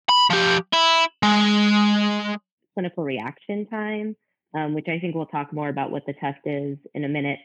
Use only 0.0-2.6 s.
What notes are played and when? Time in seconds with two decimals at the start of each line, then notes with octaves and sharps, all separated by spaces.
0.09 B5
0.30 F3 G4
0.73 E4
1.23 G#3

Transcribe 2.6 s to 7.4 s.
clinical reaction time, um, which I think we'll talk more about what the test is in a minute.